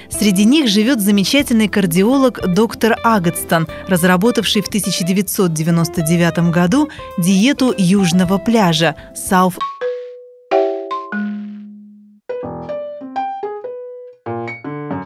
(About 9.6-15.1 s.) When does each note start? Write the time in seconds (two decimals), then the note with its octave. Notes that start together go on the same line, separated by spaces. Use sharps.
9.61 C#6
9.81 B4
10.51 E4 G4 C#5 E5 F#5 G5
10.91 C6
11.12 G#3
12.29 B4
12.43 E1
12.69 D5
13.01 C4
13.16 G5
13.43 G#4
13.64 B4
14.26 A#2
14.48 C#7
14.64 D3
14.91 F#2